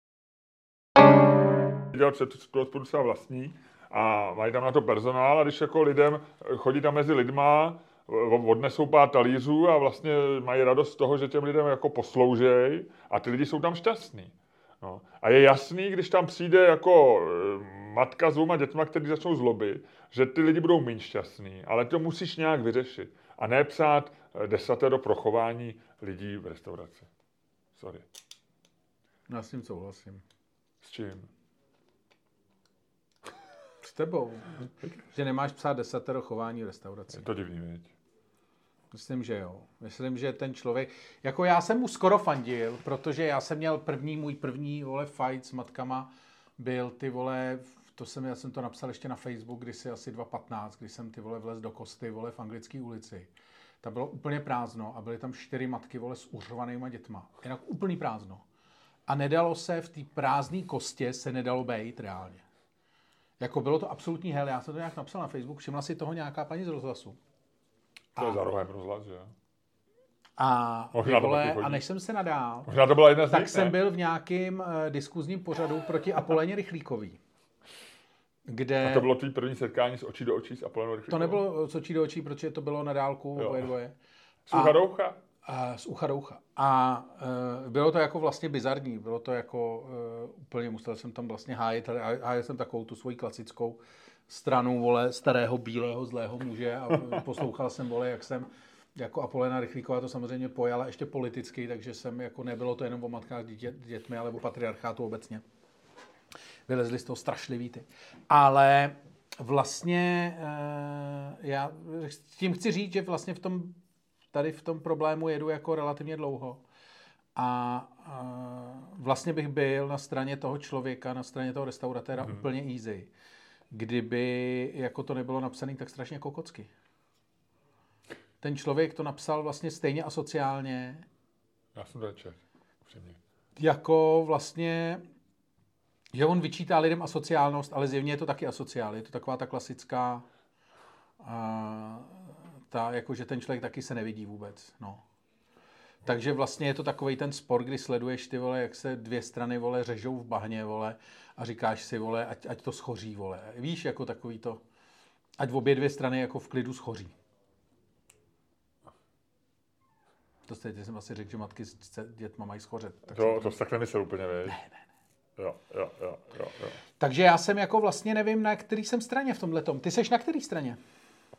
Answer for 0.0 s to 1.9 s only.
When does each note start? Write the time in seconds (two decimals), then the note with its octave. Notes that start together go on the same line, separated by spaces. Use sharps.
0.96 C#3 G3 G#3 C#4 D4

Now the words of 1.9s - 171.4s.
dělat před tu hospodu svá vlastní a mají tam na to personál a když jako lidem chodí tam mezi lidma, odnesou pár talířů a vlastně mají radost z toho, že těm lidem jako posloužej a ty lidi jsou tam šťastní. No. A je jasný, když tam přijde jako matka s dvouma dětma, který začnou zlobit, že ty lidi budou méně šťastní, ale to musíš nějak vyřešit. A ne psát eh, desatero pro chování lidí v restauraci. Sorry. Já s tím souhlasím. S čím? S tebou. Že nemáš psát desatero chování v restauraci. Je to divný, viď? Myslím, že jo. Myslím, že ten člověk... Jako já jsem mu skoro fandil, protože já jsem měl první, můj první, vole, fight s matkama byl, ty vole, to jsem, já jsem to napsal ještě na Facebook, kdysi asi 2015, když jsem ty vole vlez do kosty, vole, v anglické ulici. tam bylo úplně prázdno a byly tam čtyři matky, vole, s uřovanýma dětma. Jinak úplný prázdno. A nedalo se v té prázdné kostě se nedalo bejt reálně. Jako bylo to absolutní hell, já jsem to nějak napsal na Facebook, všimla si toho nějaká paní z rozhlasu. To je za rohem rozhlas, že jo? A, Možná to vole, a než jsem se nadál, Možná to byla jedna z tak nich, jsem ne? byl v nějakým uh, diskuzním pořadu proti Apoléně Rychlíkový. Kde... A to bylo tvý první setkání s očí do očí s Apolenou To Rychlíkovou? nebylo z očí do očí, protože to bylo na dálku oboje dvoje. Sucha doucha? A z ucha do ucha. A uh, bylo to jako vlastně bizarní, bylo to jako uh, úplně, musel jsem tam vlastně hájit, hájil jsem takovou tu svoji klasickou stranu, vole, starého bílého zlého muže a poslouchal jsem, vole, jak jsem jako Apolena Rychlíková to samozřejmě pojala ještě politicky, takže jsem jako nebylo to jenom o matkách s dítě, dětmi, ale o patriarchátu obecně. Vylezly z toho strašlivý ty. Ale vlastně uh, já s tím chci říct, že vlastně v tom tady v tom problému jedu jako relativně dlouho. A, a vlastně bych byl na straně toho člověka, na straně toho restauratéra hmm. úplně easy. Kdyby jako to nebylo napsané tak strašně jako kocky. Ten člověk to napsal vlastně stejně asociálně, Já jsem to upřímně. jako vlastně, že on vyčítá lidem asociálnost, ale zjevně je to taky asociál. Je to taková ta klasická, a, ta, jako že ten člověk taky se nevidí vůbec. No. Takže vlastně je to takový ten spor, kdy sleduješ ty vole, jak se dvě strany vole řežou v bahně vole a říkáš si vole, ať, ať to schoří vole. Víš, jako takový to, ať obě dvě strany jako v klidu schoří. To jste, jsem asi řekl, že matky s dětma mají schořet. Tak To, to jsi tak nemyslel úplně, víš? Ne, ne, ne. Jo, jo, jo, jo, jo. Takže já jsem jako vlastně nevím, na který jsem straně v tomhle Ty seš na který straně?